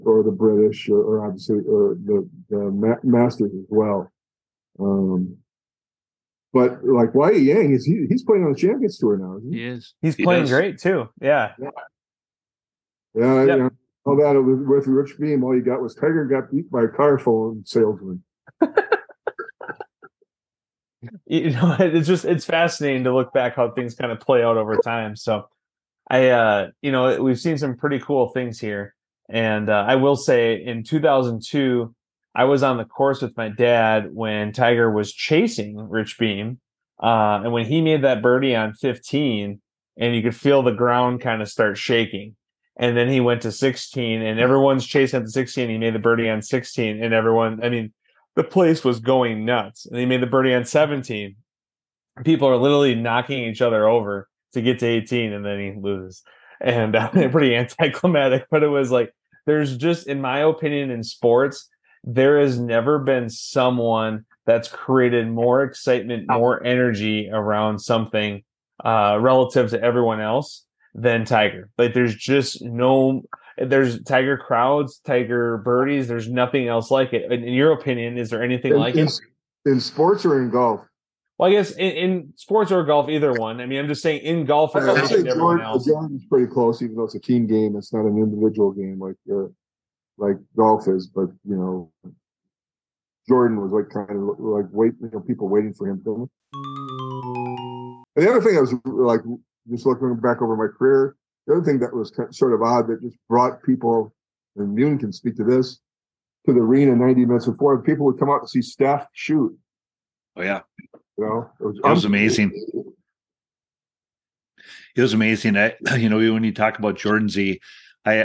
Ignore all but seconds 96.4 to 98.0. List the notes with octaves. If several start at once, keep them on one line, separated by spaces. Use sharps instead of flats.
C#3 C#6
D6
D#6
C3 D6
C6
B5
B2 A5
G#5
G5
B2 A#5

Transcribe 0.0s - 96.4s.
or the British or, or obviously or the the Masters as well. Um, but like Y.E. Yang is he, he's playing on the Champions Tour now. He? he? is. He's he playing does. great too. Yeah. Yeah. Yeah. Yep. You know, all that with, with Rich Beem, all you got was Tiger got beat by a car phone salesman you know, it's just it's fascinating to look back how things kind of play out over time. So, I, uh, you know, we've seen some pretty cool things here, and uh, I will say, in 2002, I was on the course with my dad when Tiger was chasing Rich Beem, uh, and when he made that birdie on 15, and you could feel the ground kind of start shaking. And then he went to 16, and everyone's chasing at the 16. He made the birdie on 16, and everyone, I mean, the place was going nuts. And he made the birdie on 17. People are literally knocking each other over to get to 18, and then he loses. And uh, pretty anticlimactic, but it was like, there's just, in my opinion, in sports, there has never been someone that's created more excitement, more energy around something uh, relative to everyone else than Tiger. Like there's just no there's tiger crowds, tiger birdies. There's nothing else like it. In, in your opinion, is there anything in, like in, it? In sports or in golf? Well, I guess in, in, sports or golf, either one. I mean, I'm just saying in golf I Jordan, Jordan's pretty close, even though it's a team game. It's not an individual game like uh, like golf is. But you know, Jordan was like kind of like wait, you know, people waiting for him. And